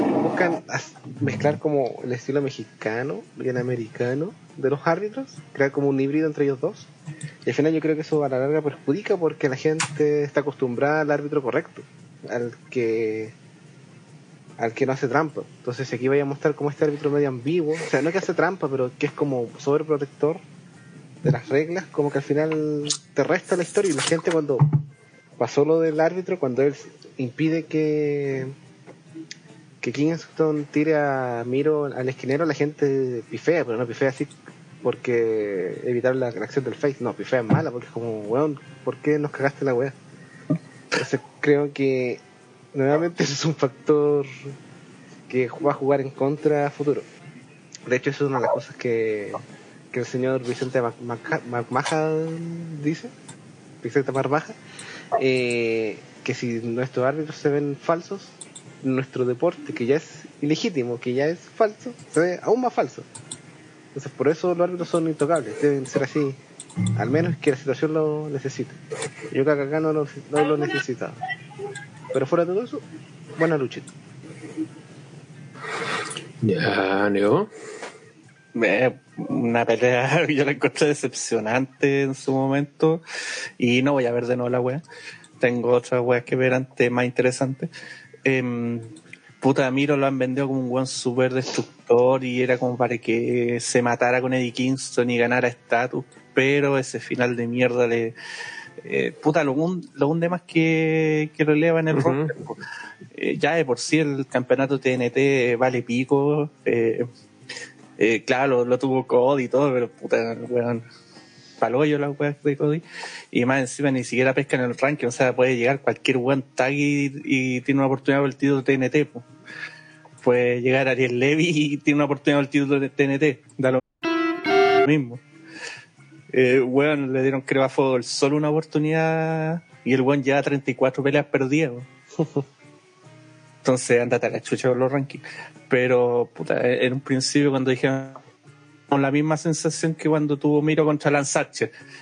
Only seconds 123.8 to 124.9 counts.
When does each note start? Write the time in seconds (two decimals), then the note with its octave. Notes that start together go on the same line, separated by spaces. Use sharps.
124.05 E4 F4
124.46 D#4 G4 F5 F#5